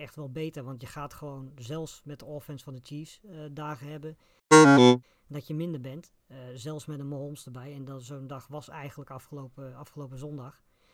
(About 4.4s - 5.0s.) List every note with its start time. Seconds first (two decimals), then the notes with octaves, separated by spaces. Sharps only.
4.51 D#3
4.65 C#3
4.77 B2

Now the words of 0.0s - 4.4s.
echt wel beter. Want je gaat gewoon zelfs met de offense van de Chiefs eh, dagen hebben